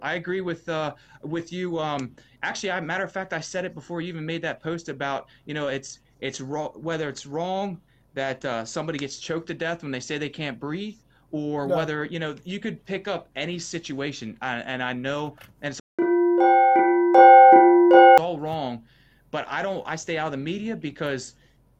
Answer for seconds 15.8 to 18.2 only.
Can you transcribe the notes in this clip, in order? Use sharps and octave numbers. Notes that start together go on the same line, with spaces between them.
F4
C5 G5
F4
C5 G5
F4
C5 G5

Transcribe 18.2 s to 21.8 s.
all wrong but i don't i stay out of the media because